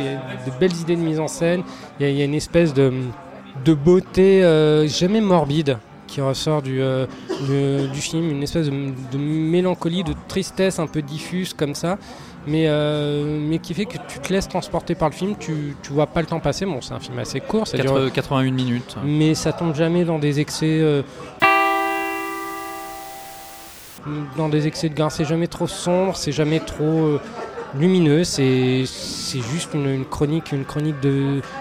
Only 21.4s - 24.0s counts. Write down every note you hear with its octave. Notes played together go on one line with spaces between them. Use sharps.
E4 G4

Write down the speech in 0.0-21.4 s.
Il y a de belles idées de mise en scène, il y a, il y a une espèce de, de beauté euh, jamais morbide qui ressort du, euh, du, du film, une espèce de, de mélancolie, de tristesse un peu diffuse comme ça, mais, euh, mais qui fait que tu te laisses transporter par le film, tu, tu vois pas le temps passer. Bon, c'est un film assez court, ça dure Quatre- 81 minutes. mais ça tombe jamais dans des excès euh,